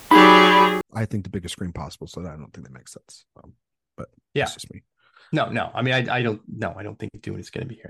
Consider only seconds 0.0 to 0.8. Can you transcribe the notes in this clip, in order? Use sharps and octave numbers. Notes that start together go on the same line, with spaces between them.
F#3 D#4 G4 G#4 D5 B5